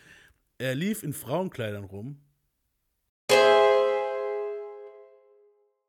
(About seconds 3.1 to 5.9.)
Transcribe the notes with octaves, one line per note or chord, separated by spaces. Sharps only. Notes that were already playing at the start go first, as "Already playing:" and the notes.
G#4 C5 E5